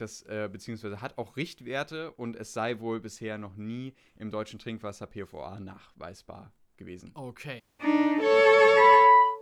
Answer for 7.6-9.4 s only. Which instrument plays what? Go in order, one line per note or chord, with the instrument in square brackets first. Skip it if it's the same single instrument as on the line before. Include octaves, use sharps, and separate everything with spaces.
[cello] D4 D#4
A4 C#5
[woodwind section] B5